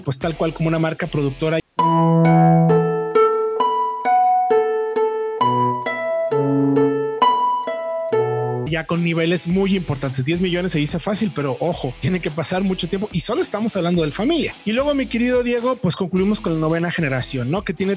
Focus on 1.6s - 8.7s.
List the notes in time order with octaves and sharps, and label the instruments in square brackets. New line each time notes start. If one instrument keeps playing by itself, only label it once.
[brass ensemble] E3 [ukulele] B5
[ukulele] F#5
A4
A4
B5
F#5
A4
A4
[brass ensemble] B2 [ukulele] B5
[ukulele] E5
[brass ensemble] C#3 [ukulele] A4
[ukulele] A4
B5
E5
[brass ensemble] B2 [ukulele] A4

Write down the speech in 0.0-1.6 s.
pues tal cual como una marca productora